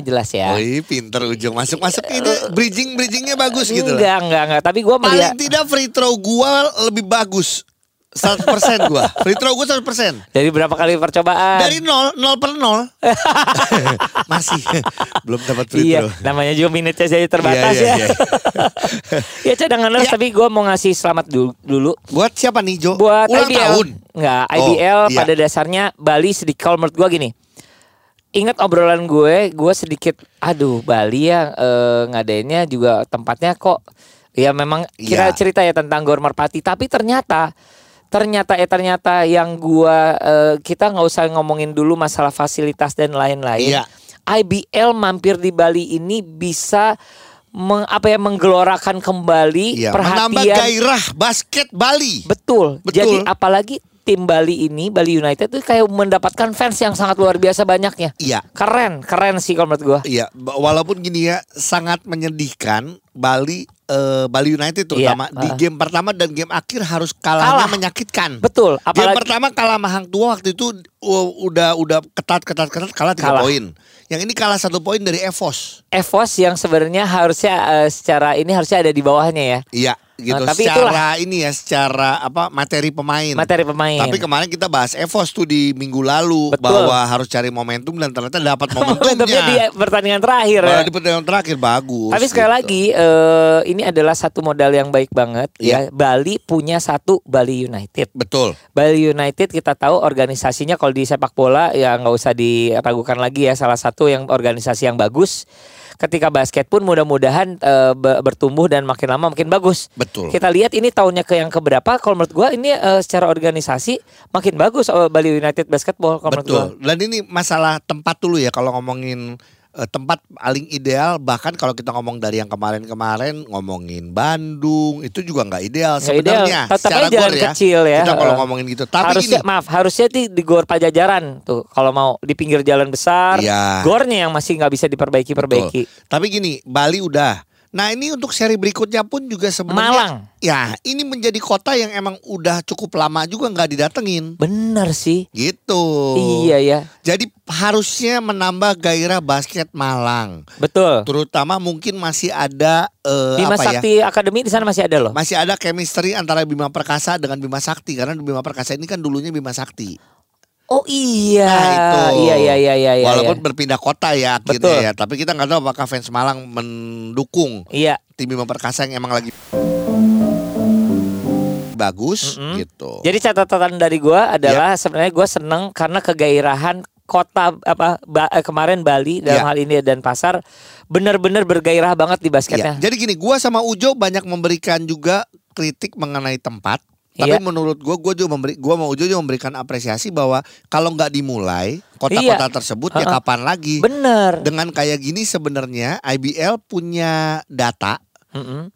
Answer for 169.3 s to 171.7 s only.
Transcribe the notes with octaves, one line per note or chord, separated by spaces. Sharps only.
A#1 C5
A2 A3
A#1 D#5
A2 A3
G2
D3 G3 C4